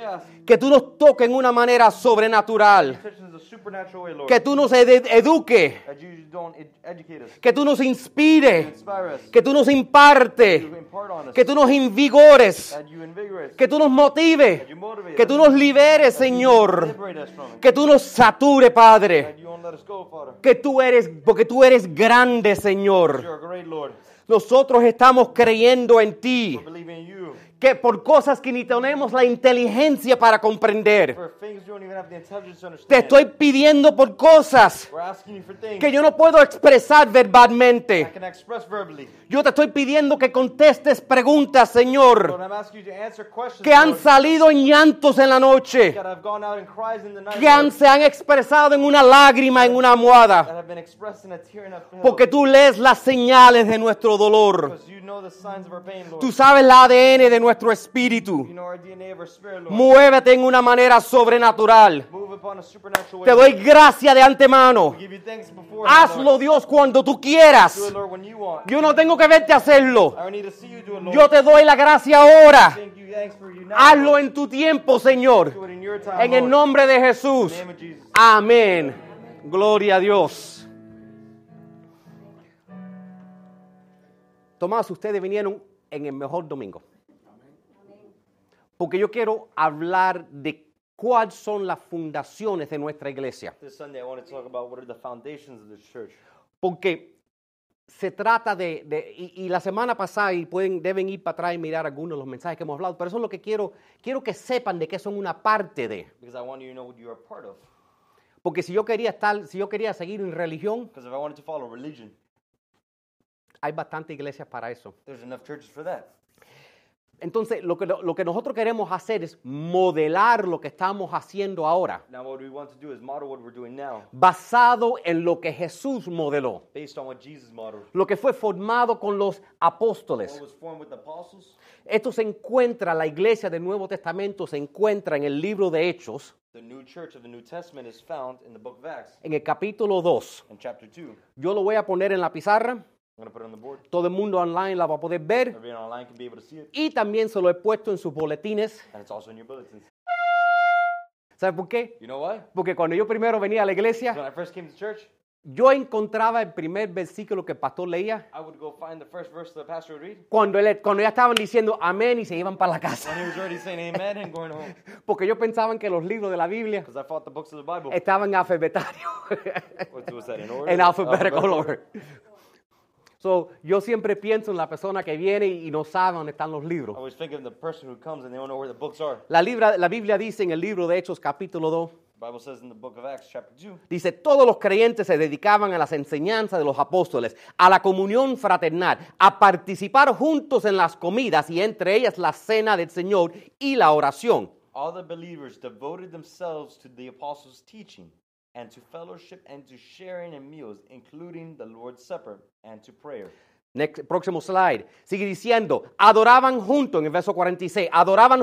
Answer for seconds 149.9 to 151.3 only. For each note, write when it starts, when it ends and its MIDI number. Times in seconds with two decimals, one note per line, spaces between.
150.08 151.01 77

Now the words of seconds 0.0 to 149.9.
que tú nos toques en una manera sobrenatural, que tú nos ed- eduque, that you don't ed- educate us, que tú nos inspire, que tú nos imparte, que tú nos invigores, que tú nos motive, que tú nos liberes, Señor, que tú nos sature, Padre, que tú eres, porque tú eres grande, Señor. Nosotros estamos creyendo en ti, Que por cosas que ni tenemos la inteligencia para comprender, For things you don't even have the intelligence to te estoy pidiendo por cosas que yo no puedo expresar verbalmente. Yo te estoy pidiendo que contestes preguntas, Señor, que han salido en llantos en la noche, que han, se han expresado en una lágrima, en una almohada, porque tú lees las señales de nuestro dolor. You know pain. Tú sabes el ADN de nuestro espíritu. Spirit, Lord. Muévete en una manera sobrenatural. Te doy gracia de antemano. Hazlo, Dios, cuando tú quieras. Yo no tengo que verte hacerlo. Yo te doy la gracia ahora. Hazlo en tu tiempo, Señor. En el nombre de Jesús. Amén. Gloria a Dios. Tomás, ustedes vinieron en el mejor domingo. Porque yo quiero hablar de cuáles son las fundaciones de nuestra iglesia. Porque se trata de, de- y, y la semana pasada, y pueden, deben ir para atrás y mirar algunos de los mensajes que hemos hablado, pero eso es lo que quiero, quiero que sepan de que son una parte de. Because I want you to know what you are part of. Porque si yo quería estar, si yo quería seguir en religión, religion, hay bastantes iglesias para eso. there's enough churches for that. Entonces, lo que, lo que nosotros queremos hacer es modelar lo que estamos haciendo ahora, Now, what we want to do is model what we're doing now, basado en lo que Jesús modeló, based on what Jesus modeled. lo que fue formado con los apóstoles. What was formed with the apostles, Esto se encuentra, la iglesia del Nuevo Testamento se encuentra en el libro de Hechos, the new church of the New Testament is found in the book of Acts, en el capítulo 2. in chapter 2. Yo lo voy a poner en la pizarra, Todo el mundo online la va a poder ver y también se lo he puesto en sus boletines. and it's also in your bulletins.